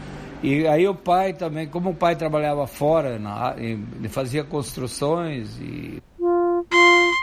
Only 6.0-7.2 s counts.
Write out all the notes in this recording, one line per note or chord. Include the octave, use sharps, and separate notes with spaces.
F4
F4 C6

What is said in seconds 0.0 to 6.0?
E aí o pai também, como o pai trabalhava fora, na, ele fazia construções e